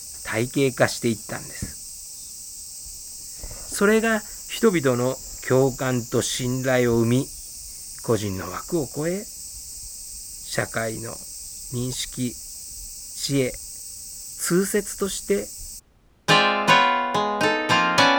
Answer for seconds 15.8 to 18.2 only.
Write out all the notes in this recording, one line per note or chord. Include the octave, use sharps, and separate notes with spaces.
G#3 C4 F4 D5 E5 G5
B3 F4 B4 C#5 G5
G#3
D#4 A4
F3 A#3 C4 F4
B3 C#4 D5 G#5 A5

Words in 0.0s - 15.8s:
体系化していったんです。それが人々の共感と信頼を生み個人の枠を超え社会の認識知恵通説として